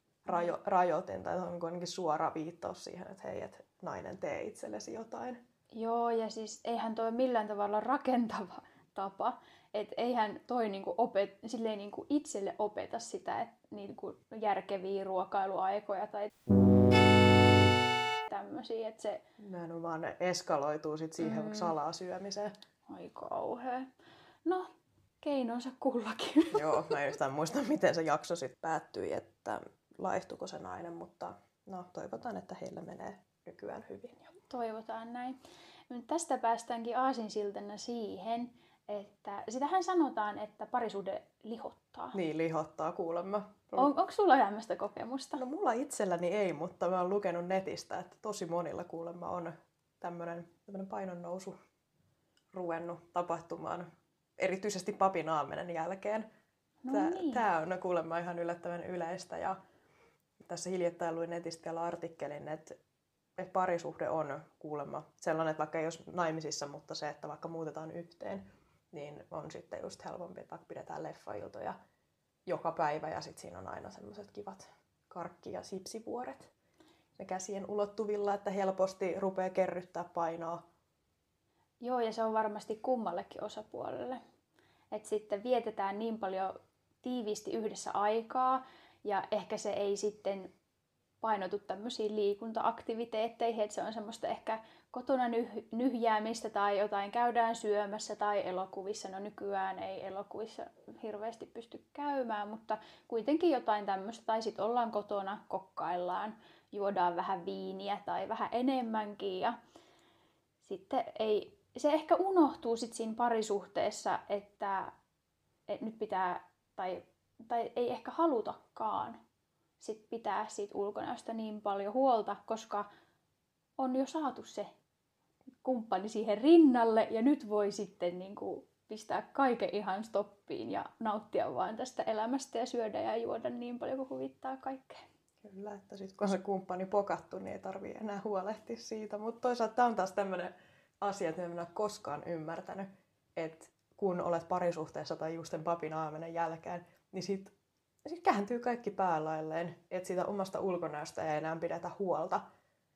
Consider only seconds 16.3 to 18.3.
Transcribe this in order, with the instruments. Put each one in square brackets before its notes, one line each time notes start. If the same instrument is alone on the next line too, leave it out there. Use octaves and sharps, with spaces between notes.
[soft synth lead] G2 [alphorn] B2
[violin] A4 F#5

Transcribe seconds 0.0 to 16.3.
rajo, rajoitin, tai on kuitenkin suora viittaus siihen, että hei, että nainen tee itsellesi jotain. Joo, ja siis eihän toi millään tavalla rakentava tapa, että eihän toi niinku opet, silleen niinku itselle opeta sitä, että niinku järkeviä ruokailuaikoja tai